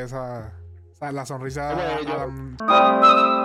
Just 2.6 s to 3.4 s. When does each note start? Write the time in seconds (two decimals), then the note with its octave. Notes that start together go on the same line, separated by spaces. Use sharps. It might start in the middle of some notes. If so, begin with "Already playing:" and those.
Already playing: A3
2.68 G3 C4 E4 D#6
3.02 E6
3.09 D#6
3.15 E6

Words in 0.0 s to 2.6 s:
esa. o sea, la sonrisa yo- Adam-